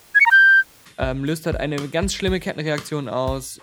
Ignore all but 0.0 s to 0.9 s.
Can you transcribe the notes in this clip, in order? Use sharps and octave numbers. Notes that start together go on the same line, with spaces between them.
G#6
C#7
A#5
G6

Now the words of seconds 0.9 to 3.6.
Ähm, löst halt eine ganz schlimme Kettenreaktion aus.